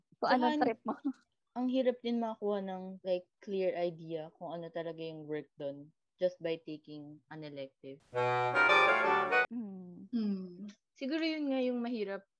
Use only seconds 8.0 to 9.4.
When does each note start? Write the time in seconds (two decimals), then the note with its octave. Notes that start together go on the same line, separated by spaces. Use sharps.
8.15 B2
8.54 G3 C#4 D#4 F4 A#4
8.67 F3 G3 G4 G#4 A#4 D5
8.87 A3 F#4 C#5 F5
9.04 D2 F#3 G3 D4 F#4 A4
9.31 F#4 A#4 B4 D#5 F#5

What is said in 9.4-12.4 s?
Hmm. Hmm. Siguro yun nga yung mahirap